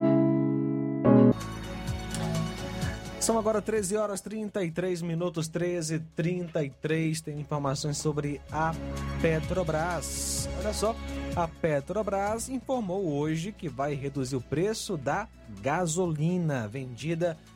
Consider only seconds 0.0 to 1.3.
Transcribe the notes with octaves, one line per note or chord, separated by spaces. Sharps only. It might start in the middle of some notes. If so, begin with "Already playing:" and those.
Already playing: C#3 G#3 E4
B2 G#3 C#4